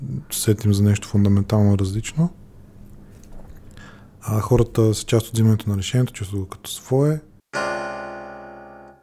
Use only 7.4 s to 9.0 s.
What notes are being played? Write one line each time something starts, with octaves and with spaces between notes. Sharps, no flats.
C#2 C3 D4 F4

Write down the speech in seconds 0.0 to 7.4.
сетим за нещо фундаментално различно а хората са част от взимането на решението, чувстват го като свое.